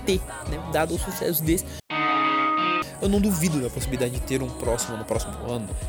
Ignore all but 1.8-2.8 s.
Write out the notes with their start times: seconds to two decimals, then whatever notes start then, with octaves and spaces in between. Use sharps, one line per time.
1.91 D3 D#4
2.08 C#3
2.24 C#3
2.59 F3